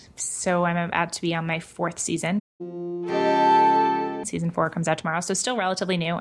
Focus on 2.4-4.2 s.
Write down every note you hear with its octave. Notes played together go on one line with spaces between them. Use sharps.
F3
C#3 G#3 B3 G4 A4 A5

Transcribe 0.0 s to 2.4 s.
so I'm about to be on my fourth season.